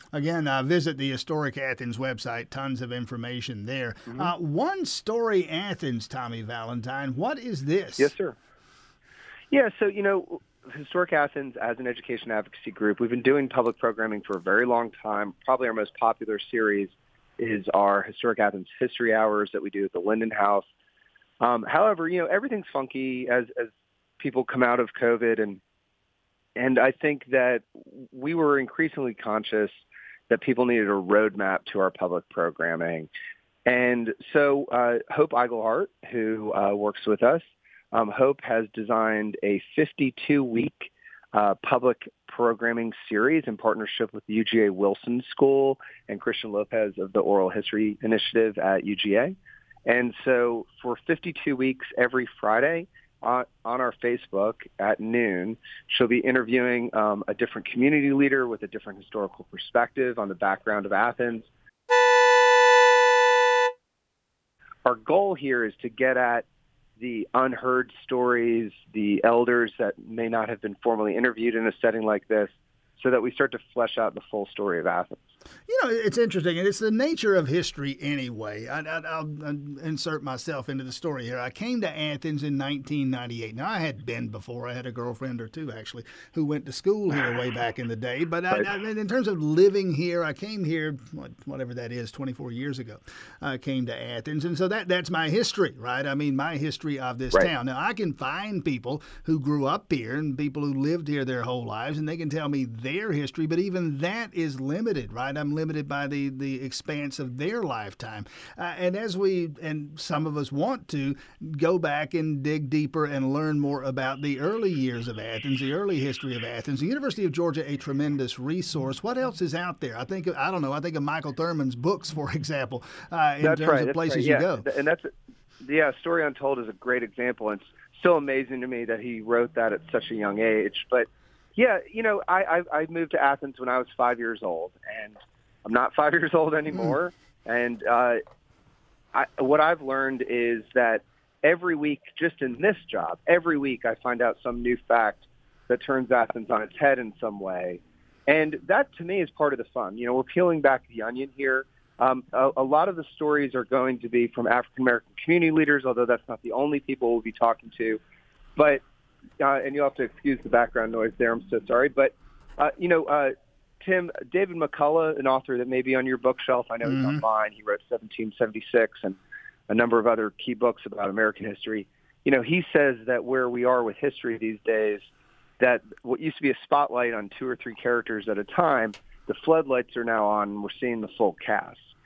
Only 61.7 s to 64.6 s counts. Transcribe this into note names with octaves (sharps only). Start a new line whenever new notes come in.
B4 A5